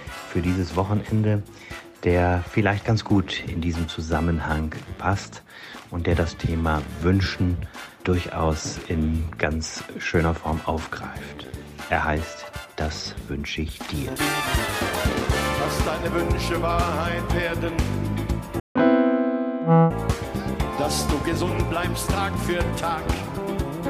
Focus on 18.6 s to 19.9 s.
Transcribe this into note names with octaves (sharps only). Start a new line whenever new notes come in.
B3 C4 E4
E3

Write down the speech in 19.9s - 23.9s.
dass du gesund bleibst Tag für Tag,